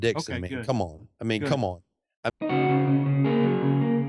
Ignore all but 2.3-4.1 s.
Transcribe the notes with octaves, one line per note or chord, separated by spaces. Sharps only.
D#4
C#3 F#4
C#3
C#3
C#3
A#3 G#4
F#3
C#3
A#3